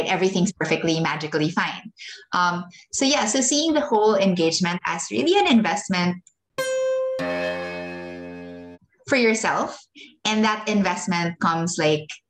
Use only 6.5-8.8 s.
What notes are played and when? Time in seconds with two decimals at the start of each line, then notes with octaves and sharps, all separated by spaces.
6.58 C5
7.19 F2